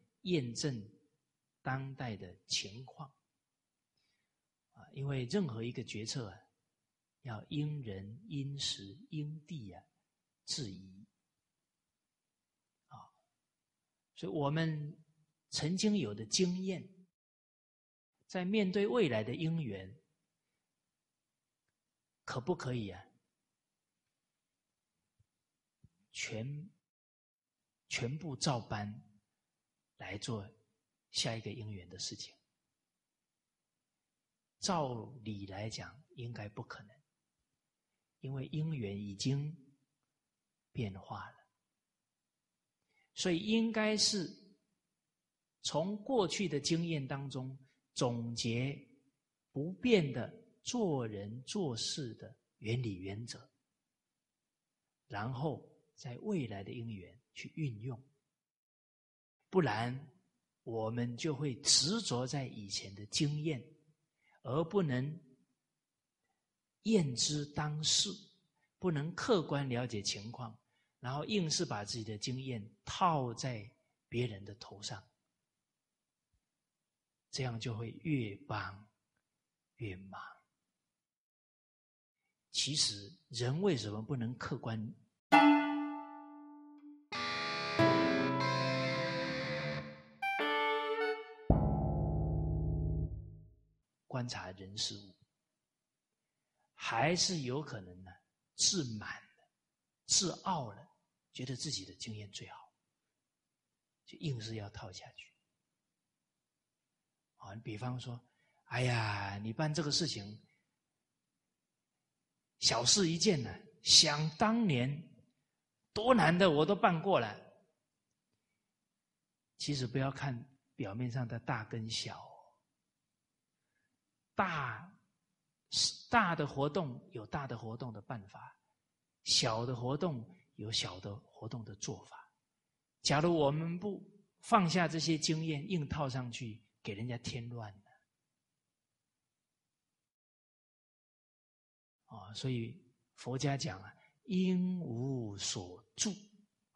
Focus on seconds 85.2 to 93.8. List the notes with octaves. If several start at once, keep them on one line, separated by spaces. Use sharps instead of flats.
D4 E5 G#5 A5
G#4 D5
C3 F#3 A3 E4
D2 C5
G5
D4 A4
F#5
G#1 C#2 A2